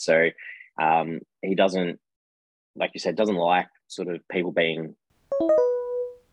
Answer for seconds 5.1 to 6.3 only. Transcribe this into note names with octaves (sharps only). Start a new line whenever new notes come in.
C#5
E4
D#5
B4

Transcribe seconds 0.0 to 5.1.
So um, he doesn't, like you said, doesn't like sort of people being